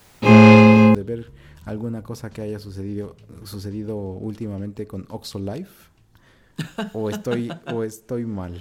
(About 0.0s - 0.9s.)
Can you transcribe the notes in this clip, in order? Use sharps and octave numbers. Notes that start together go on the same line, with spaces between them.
A2 G#4 C5